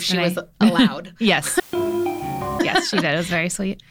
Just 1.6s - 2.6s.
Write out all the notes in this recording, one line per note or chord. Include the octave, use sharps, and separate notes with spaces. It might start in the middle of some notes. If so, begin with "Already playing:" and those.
G#2 E4 F4
F4
D#4 G5
D2 C#3 F#3
C#2 G#2 F#4 D5 C6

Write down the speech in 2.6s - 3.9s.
yes, she did. It was very sweet.